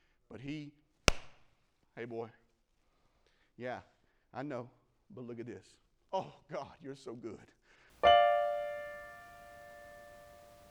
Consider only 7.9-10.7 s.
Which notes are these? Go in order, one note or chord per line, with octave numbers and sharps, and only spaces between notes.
D5 F5 F#7